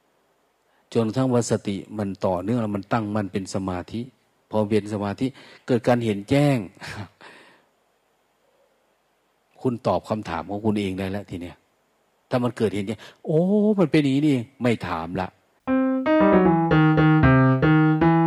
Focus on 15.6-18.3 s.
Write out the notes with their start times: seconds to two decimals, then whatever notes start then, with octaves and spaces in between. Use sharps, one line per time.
15.67 C4
16.06 D#4
16.20 G3
16.32 F#3
16.45 E3
16.71 D#3
16.97 D#3
17.23 C3
17.62 D#3
18.01 E3